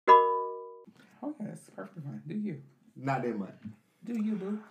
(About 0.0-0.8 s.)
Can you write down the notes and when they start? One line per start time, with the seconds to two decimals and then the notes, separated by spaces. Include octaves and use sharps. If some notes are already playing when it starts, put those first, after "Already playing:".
0.08 F#4 A#4 D#5 B5 D6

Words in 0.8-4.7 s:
Oh, okay, that's perfectly fine. Do you? Not that much. Do you, boo?